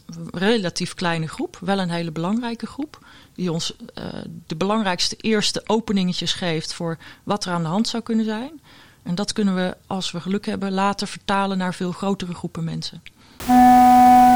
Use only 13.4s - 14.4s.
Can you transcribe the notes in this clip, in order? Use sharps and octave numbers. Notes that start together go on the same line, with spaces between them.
B3